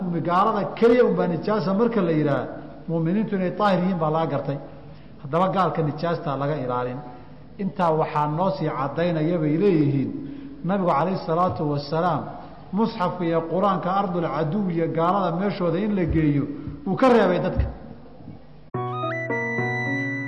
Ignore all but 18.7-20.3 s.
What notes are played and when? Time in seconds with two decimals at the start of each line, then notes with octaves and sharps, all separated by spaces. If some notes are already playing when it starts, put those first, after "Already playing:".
18.74 B2 C#6
18.93 D#6
19.03 E4
19.11 B6
19.30 A#3 B6
19.58 B2
19.86 C#3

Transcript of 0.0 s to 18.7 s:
gaalada keliya unbaa nijaasa. Marka la yidhaah muminiintu inay daahir yihiin baa laga gartay. Haddaba gaalka nijaastaa laga ilaalin intaa waxaa noo sii caddaynaya bay leeyihiin. Nabigu calayhi salaatu wasalaam musxafka iyo qur'aanka ardulcaduw iyo gaalada meeshooda in la geeyo wuu ka reebay dadka.